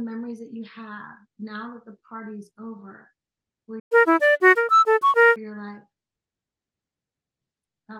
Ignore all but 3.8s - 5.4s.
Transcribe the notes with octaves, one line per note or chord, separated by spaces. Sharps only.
A#4
E4
D5
F#4
A#4
E6
A4
C#6
A#4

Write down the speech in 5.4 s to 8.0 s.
you're like, that